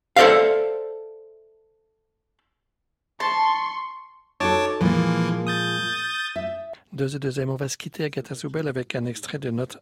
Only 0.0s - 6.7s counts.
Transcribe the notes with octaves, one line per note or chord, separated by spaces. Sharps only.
A4 C5 D5 E5 F5
A5 C6 C#6
D#4 F#4 A4 C#5 A5 D6
A#2 E3 F3 G#3 A#3
D#6 G6 A6
E5